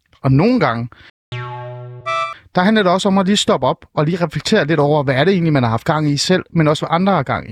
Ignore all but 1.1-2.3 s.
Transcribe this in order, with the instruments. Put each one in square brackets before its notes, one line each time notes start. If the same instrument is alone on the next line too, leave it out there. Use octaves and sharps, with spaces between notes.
[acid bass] B2
[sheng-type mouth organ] E5 D6